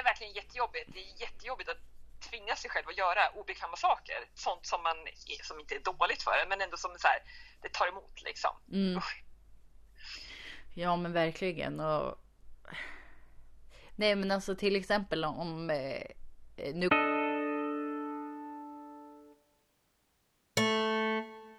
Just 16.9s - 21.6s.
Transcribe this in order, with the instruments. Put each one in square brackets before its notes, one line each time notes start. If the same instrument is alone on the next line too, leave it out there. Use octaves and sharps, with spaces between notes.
[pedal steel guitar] D4 A4 D#5
[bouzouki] A3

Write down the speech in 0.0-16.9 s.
verkligen jättejobbigt. Det är jättejobbigt att tvinga sig själv att göra obekväma saker. Sånt som, man, som inte är dåligt för en, men ändå som så här, det tar emot liksom. Mm. Usch. Ja men verkligen och Nej men alltså till exempel om eh, nu